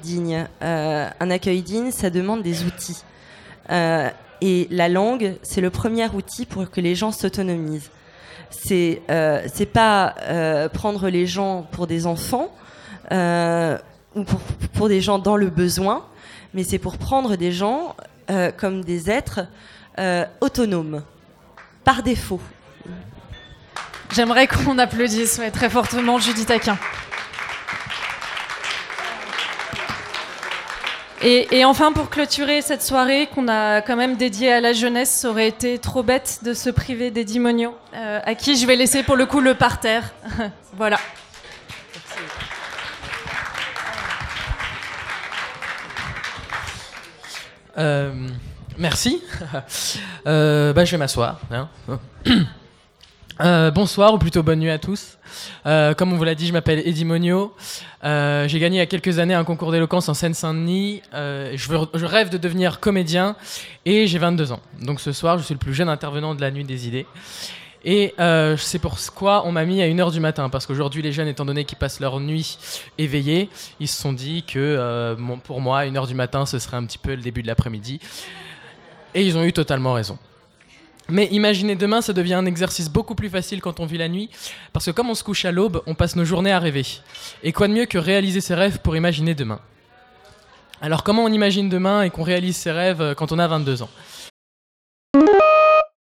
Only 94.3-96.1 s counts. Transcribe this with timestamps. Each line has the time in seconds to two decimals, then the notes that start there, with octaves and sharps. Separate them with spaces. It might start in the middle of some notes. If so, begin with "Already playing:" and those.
95.14 C#4
95.21 D#4
95.27 G#4
95.33 G4
95.40 D#5